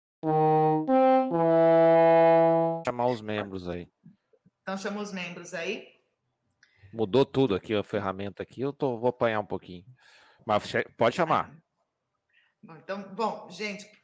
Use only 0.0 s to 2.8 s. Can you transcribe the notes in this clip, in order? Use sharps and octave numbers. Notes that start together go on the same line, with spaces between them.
D#3
C4
E3